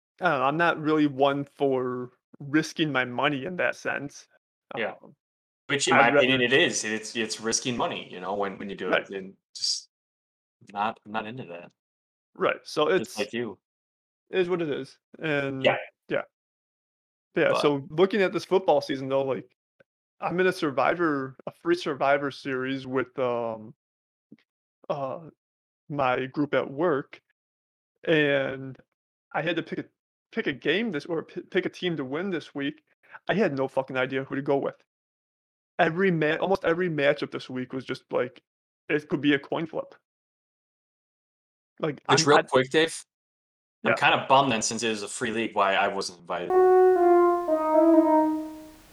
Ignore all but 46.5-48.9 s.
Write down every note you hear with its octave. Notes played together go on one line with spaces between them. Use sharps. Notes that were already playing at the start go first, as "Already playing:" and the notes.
Already playing: F#4
F4
D#4
E4
D#4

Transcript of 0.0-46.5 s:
I don't know. I'm not really one for risking my money in that sense. Yeah. Um, Which, in I'd my rather- opinion, it is. It's it's risking money. You know, when when you do Right. it, and just not I'm not into that. right. So Just it's like you. it is what it is. And Yeah. yeah. Yeah. But- So looking at this football season though, like I'm in a survivor, a free survivor series with um uh my group at work. And I had to pick a pick a game this or p- pick a team to win this week. I had no fucking idea who to go with. Every match almost every matchup this week was just like it could be a coin flip. Like Which I'm- real I- quick, Dave. Yeah. I'm kind of bummed then, since it is a free league, why I wasn't invited